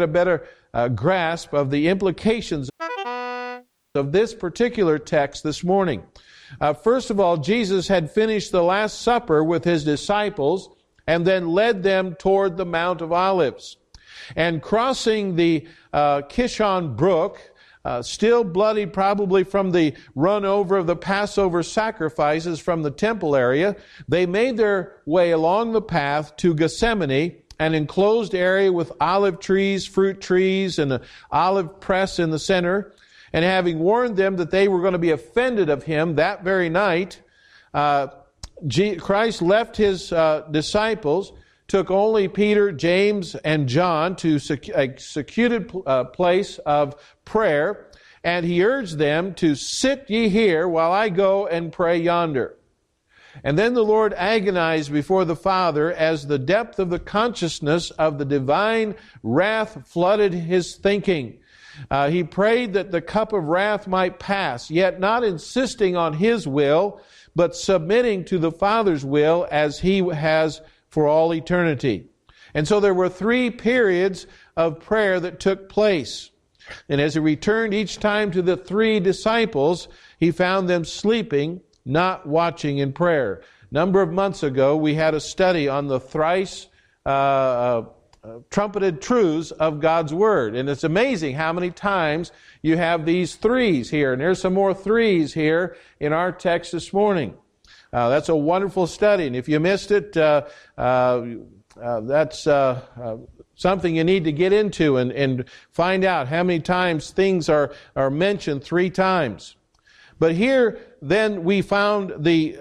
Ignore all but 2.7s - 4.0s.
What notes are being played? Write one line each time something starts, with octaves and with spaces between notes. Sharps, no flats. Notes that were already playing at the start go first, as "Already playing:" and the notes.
E4
B4
G4
B3